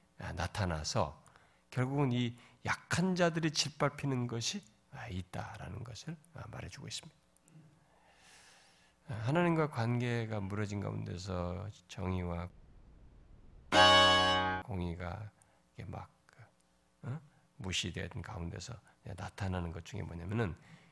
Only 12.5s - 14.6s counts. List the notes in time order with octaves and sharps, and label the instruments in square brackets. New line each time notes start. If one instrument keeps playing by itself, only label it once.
[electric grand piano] F#2 D#4 G#5 [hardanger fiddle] C#5 F#5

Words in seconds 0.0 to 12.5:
나타나서 결국은 이 약한 자들이 짓밟히는 것이 있다라는 것을 말해주고 있습니다. 하나님과 관계가 무너진 가운데서 정의와